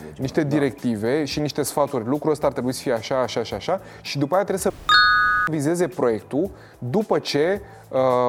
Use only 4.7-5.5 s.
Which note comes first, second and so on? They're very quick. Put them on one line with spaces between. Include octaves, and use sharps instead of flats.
D#6 G#6 F#6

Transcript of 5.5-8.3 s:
vizeze proiectul după ce uh,